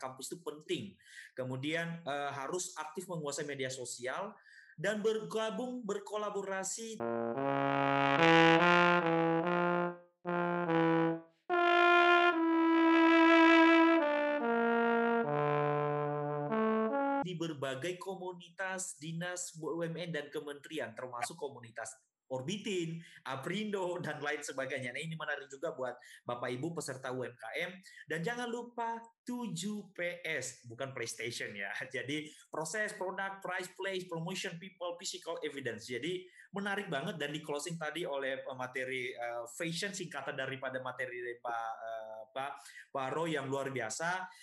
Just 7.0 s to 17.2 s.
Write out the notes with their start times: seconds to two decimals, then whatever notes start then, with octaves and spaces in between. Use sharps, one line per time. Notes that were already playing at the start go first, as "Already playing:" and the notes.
Already playing: A#2
7.35 C#3
8.18 E3
8.59 F3
9.01 E3
9.43 F3
10.26 F3
10.67 E3
11.51 F4
12.33 E4
14.00 D4
14.41 A#3
15.24 D3
16.49 A3
16.90 C#4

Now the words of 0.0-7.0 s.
kampus itu penting. Kemudian uh, harus aktif menguasai media sosial dan bergabung berkolaborasi